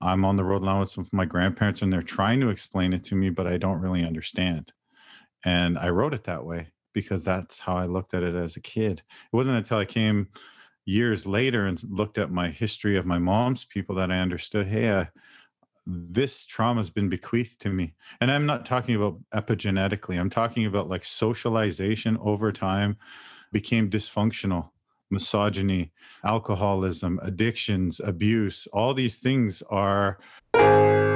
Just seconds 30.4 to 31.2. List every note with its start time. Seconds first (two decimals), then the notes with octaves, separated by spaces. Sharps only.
30.54 A#4
30.59 G#1 G#4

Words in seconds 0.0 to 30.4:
I'm on the road allowance with some of my grandparents and they're trying to explain it to me, but I don't really understand. And I wrote it that way because that's how I looked at it as a kid. It wasn't until I came years later and looked at my history of my mom's people that I understood, hey, uh, this trauma has been bequeathed to me. And I'm not talking about epigenetically, I'm talking about like socialization over time became dysfunctional misogyny, alcoholism, addictions, abuse, all these things are